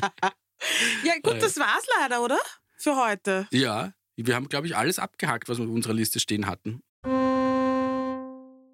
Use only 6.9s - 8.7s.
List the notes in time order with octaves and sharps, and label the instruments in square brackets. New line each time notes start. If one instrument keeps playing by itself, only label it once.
[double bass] C4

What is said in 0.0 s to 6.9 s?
Ja, gut, das war's leider, oder? Für heute. ja, wir haben, glaube ich, alles abgehakt, was wir auf unserer Liste stehen hatten.